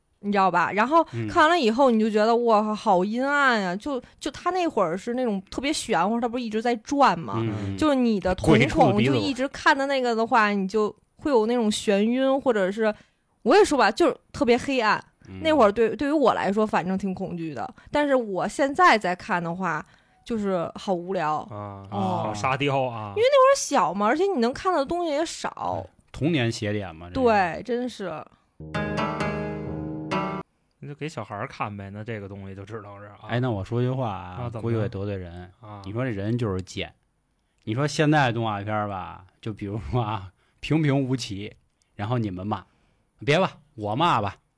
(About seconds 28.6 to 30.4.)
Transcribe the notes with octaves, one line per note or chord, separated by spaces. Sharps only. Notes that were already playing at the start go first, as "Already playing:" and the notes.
Already playing: D#2
D#2 G#3
G3 A3
D#2 G#3
D#2
F#3 G3 A3